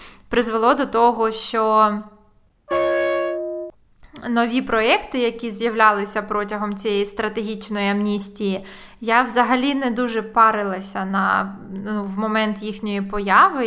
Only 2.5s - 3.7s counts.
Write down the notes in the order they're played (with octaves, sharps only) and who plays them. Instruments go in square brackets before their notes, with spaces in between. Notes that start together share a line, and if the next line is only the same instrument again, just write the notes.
[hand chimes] F4 D#5 [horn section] C#5